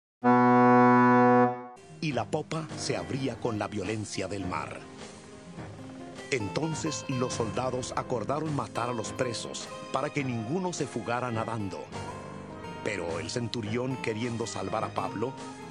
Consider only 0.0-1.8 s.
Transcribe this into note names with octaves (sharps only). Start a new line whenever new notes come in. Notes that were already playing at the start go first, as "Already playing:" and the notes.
B2 B3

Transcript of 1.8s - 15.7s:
y la popa se abría con la violencia del mar. Entonces los soldados acordaron matar a los presos para que ninguno se fugara nadando. Pero el centurión, queriendo salvar a Pablo,